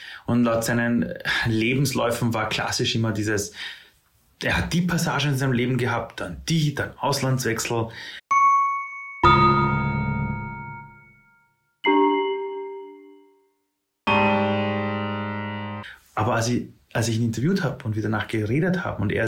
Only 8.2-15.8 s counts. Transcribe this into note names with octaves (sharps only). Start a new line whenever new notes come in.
C#6 C#7
D1 C#3 G#3 F4 A#5 D#6 F6 C#7
D4 G4 A#5 C7 F#7
G#2 G3 A5 C#6 D#7 G7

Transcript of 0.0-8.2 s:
Und laut seinen Lebensläufen war klassisch immer dieses, er hat die Passage in seinem Leben gehabt, dann die, dann Auslandswechsel.